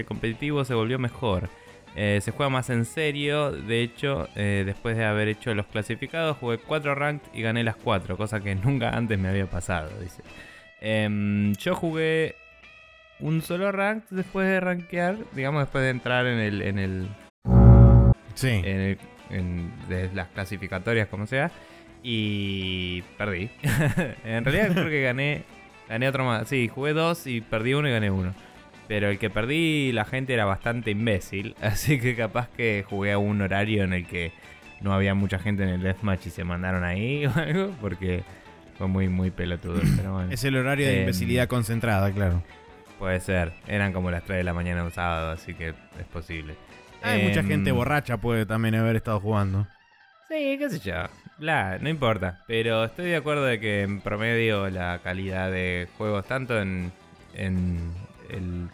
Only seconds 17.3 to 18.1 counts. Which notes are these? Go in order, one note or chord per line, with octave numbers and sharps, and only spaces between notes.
B1 A#2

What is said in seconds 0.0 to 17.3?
el competitivo se volvió mejor. Eh, se juega más en serio. De hecho, eh, después de haber hecho los clasificados, jugué 4 ranked y gané las 4, cosa que nunca antes me había pasado, dice. Em, yo jugué un solo rank después de rankear, digamos después de entrar en el en el